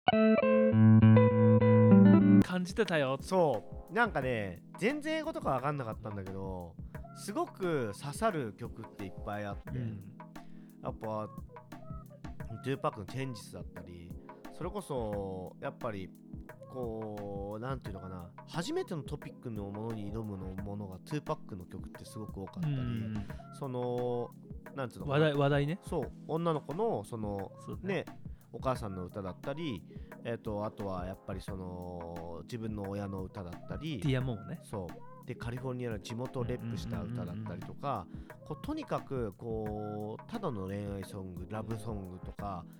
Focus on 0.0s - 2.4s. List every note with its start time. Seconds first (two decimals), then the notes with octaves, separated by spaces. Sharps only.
0.08 F#5
0.13 A3 E5
0.38 D5
0.42 A3 C5
0.72 A2
1.02 A2
1.16 B4
1.31 A2
1.61 A2 B4
1.91 G3
2.05 D4
2.14 E4
2.20 A2 D4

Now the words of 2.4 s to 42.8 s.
感じてたよ。そう。なんかね全然英語とか分かんなかったんだけどすごく刺さる曲っていっぱいあって、うん。やっぱ トゥーパックの「Changes」だったり それこそやっぱりこうなんていうのかな初めてのトピックのものに挑むのものがトゥーパックの曲ってすごく多かったり、うん。そのなんていうのかな話題話題ね。そう女の子のそのね。ねお母さんの歌だったり、えっとあとはやっぱりその自分の親の歌だったりディアモンね。そうでカリフォルニアの地元を rep した歌だったりとか こうとにかくこうただの恋愛ソングラブソングとか